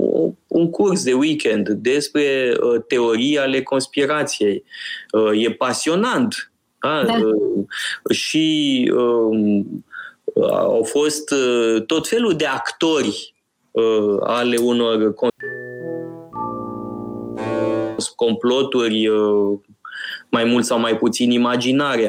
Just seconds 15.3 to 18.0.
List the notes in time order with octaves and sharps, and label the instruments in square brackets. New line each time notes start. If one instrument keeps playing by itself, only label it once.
[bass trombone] B2 [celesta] G#4 A6
[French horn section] E3
[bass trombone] A#1 [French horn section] G#2 [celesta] A5 D6
[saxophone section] A2 [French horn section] C5 D5